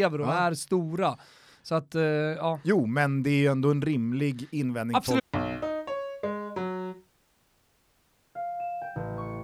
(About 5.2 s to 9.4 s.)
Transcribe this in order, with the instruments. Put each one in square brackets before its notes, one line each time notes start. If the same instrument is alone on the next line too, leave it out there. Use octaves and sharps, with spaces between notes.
[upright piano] B1
D#4
C#5
G#3
F#3
[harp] F5
E7
G5
A1
C#6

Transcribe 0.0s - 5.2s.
lever och ja. är stora. Så att, uh, ja. Jo, men det är ju ändå en rimlig invändning Absolut.